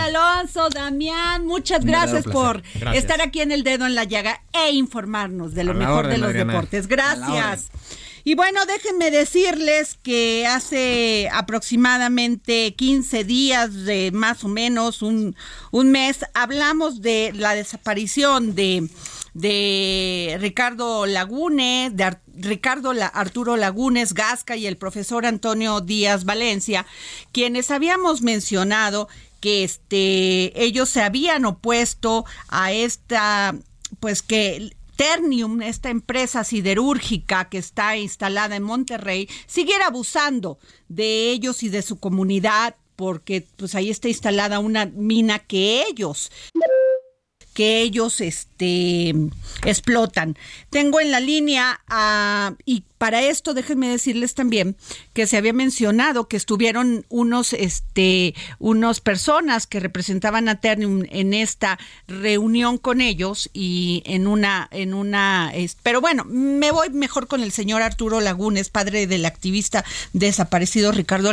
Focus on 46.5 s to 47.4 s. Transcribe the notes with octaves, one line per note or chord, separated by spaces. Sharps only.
E4
E5
C5